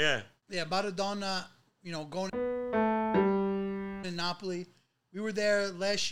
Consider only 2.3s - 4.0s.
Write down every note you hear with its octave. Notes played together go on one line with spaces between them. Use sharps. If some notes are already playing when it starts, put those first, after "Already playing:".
B3
A3
G3